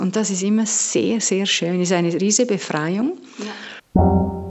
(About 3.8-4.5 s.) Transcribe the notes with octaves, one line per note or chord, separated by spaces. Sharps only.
F2 F#3 G3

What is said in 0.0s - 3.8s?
Und das ist immer sehr, sehr schön. Ist eine riesige Befreiung ja.